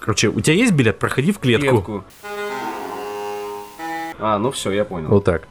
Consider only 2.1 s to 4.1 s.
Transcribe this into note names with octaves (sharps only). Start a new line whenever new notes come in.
G#3
G#3
C3
A2
G#2
F#2
G#2
E3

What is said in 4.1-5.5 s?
А, ну все, я понял. Вот так.